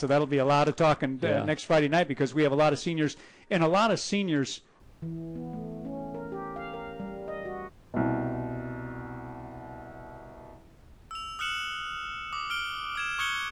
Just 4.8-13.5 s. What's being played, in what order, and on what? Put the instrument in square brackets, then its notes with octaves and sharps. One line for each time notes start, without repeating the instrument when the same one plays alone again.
[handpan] E3
B3
A3
C#4
A#4
G4
F5
A#4
G3
D#5
F#4
[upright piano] C2 B2
[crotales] E6 F7
D#6 F6 F#6 C#7 E7 F#7
D6 D#6
F6 D7 G7
D#6 G#6 E7
C#6 D#6 F#6 G#6 C#7 G7